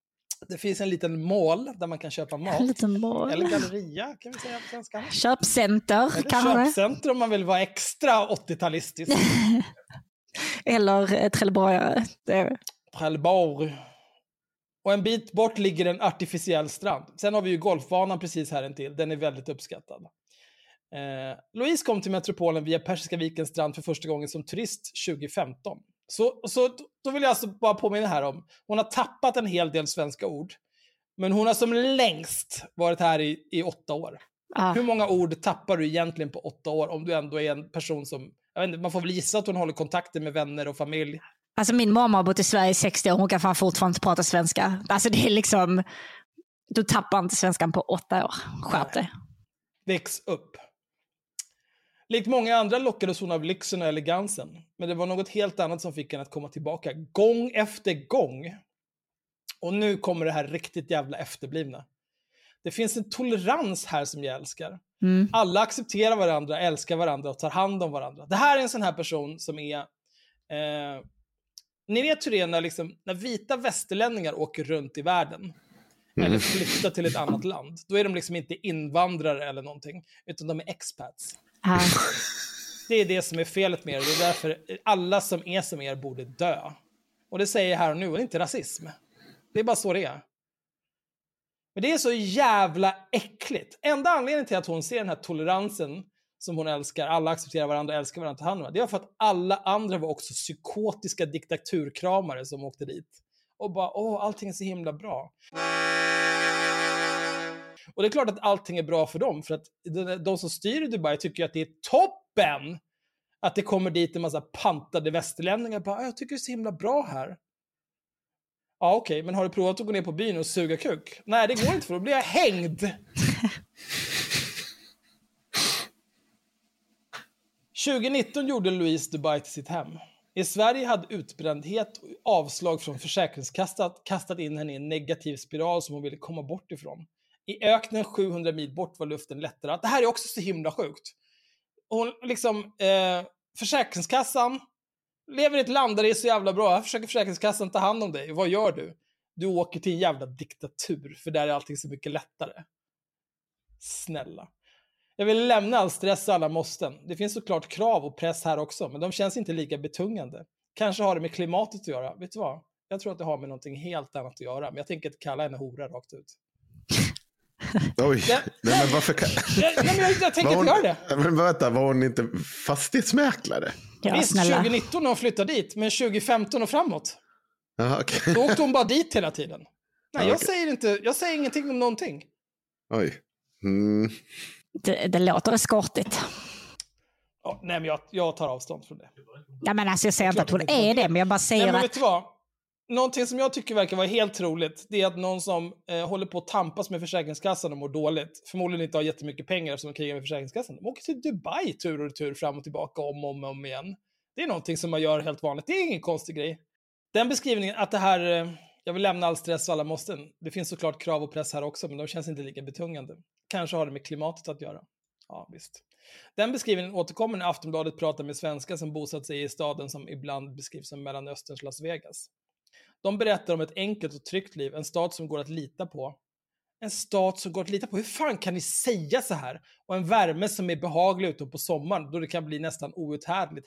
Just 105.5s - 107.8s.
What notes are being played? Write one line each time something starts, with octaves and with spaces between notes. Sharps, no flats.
E3 C#4 G4